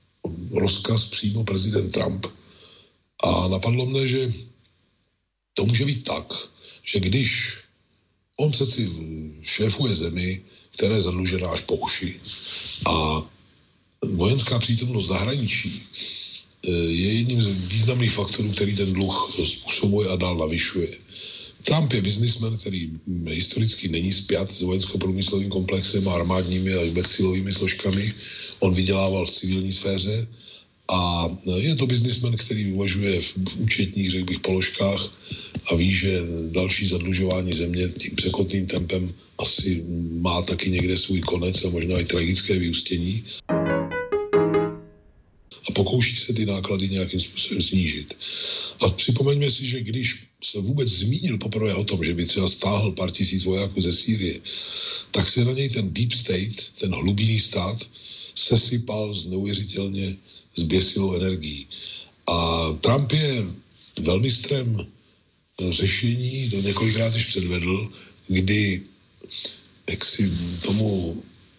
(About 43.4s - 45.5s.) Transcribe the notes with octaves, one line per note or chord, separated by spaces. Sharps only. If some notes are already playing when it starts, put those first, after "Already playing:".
F#2 E3 G#3 D#5
B4
C#5
B4
G#4
G#2 E3 G#3 G#4
G#4